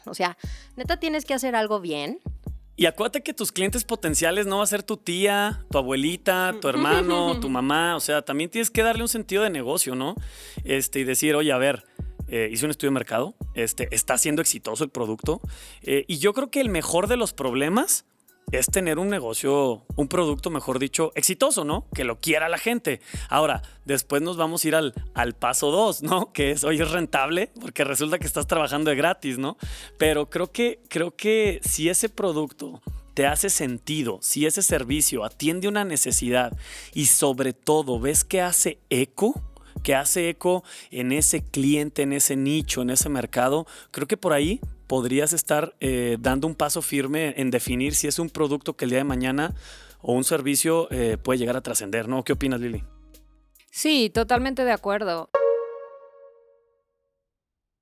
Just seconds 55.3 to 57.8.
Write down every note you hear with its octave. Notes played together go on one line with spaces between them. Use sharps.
A#4 C#5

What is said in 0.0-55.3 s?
O sea, neta tienes que hacer algo bien, y acuérdate que tus clientes potenciales no va a ser tu tía, tu abuelita, tu hermano, tu mamá. O sea, también tienes que darle un sentido de negocio, ¿no? Este, y decir, oye, a ver, eh, hice un estudio de mercado, este, está siendo exitoso el producto. Eh, y yo creo que el mejor de los problemas es tener un negocio, un producto, mejor dicho, exitoso, ¿no? Que lo quiera la gente. Ahora, después nos vamos a ir al, al paso dos, ¿no? Que es, hoy es rentable, porque resulta que estás trabajando de gratis, ¿no? Pero creo que, creo que si ese producto te hace sentido, si ese servicio atiende una necesidad y sobre todo ves que hace eco, que hace eco en ese cliente, en ese nicho, en ese mercado, creo que por ahí podrías estar eh, dando un paso firme en definir si es un producto que el día de mañana o un servicio eh, puede llegar a trascender, ¿no? ¿Qué opinas, Lili? Sí, totalmente de acuerdo.